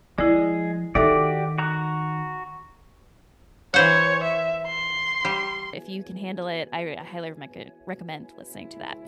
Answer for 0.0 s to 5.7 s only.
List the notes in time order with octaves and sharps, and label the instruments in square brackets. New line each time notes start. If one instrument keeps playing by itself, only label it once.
[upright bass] F3 [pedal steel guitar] G#3 G#4 [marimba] E4 D5
[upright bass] D#3 [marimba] D#4 A4 E5 [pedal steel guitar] F#4 G4 D5
[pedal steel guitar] F#4 A#5 F#6
[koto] E3 C5 F#5 [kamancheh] C#5
[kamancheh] E5
C6
[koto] G3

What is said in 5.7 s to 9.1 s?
If you can handle it, I, I highly recommend, recommend listening to that.